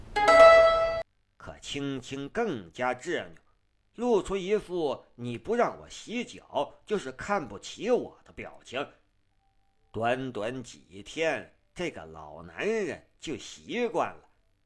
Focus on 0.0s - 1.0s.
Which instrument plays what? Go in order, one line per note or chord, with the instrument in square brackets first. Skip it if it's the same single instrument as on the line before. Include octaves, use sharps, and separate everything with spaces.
[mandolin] G#4
E5
E5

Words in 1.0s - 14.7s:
可青青更加执拗，露出一副“你不让我洗脚，就是看不起我的”表情。短短几天。这个老男人就习惯了，